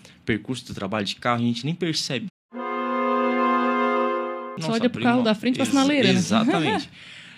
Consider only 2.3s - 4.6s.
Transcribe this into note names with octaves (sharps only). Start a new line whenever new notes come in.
B3 F4 G#4 C5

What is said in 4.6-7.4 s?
Só Nossa, olha pro abri carro uma- da frente e pra Ex- sinaleira, né? Exatamente.